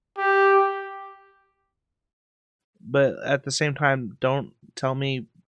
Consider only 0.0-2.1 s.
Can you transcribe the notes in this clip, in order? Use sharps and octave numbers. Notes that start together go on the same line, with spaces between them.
G4